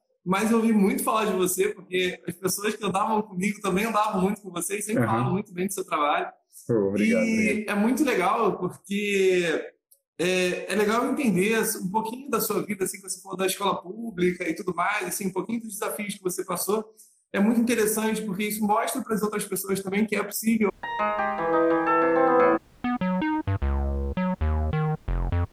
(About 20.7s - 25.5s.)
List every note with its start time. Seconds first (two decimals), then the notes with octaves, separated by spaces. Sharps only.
20.83 A#5
20.99 G#3
21.18 G4
21.38 E3
21.53 D#4
21.70 E3
21.86 A4
22.02 C3
22.16 C4
22.27 B3
22.40 A2
22.84 B3
23.01 F#3
23.21 D#4
23.47 G2
23.62 C#2
24.17 F#3
24.41 D#2
24.73 D#3
25.08 F1
25.32 F2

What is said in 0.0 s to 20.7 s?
mas eu ouvi muito falar de você, porque as pessoas que andavam comigo também andavam muito com você e sempre uhum. falavam muito bem do seu trabalho. Obrigado. E é muito legal porque é, é, legal entender um pouquinho da sua vida, assim, que você falou da escola pública e tudo mais, assim, um pouquinho dos desafios que você passou. É muito interessante porque isso mostra para as outras pessoas também que é possível.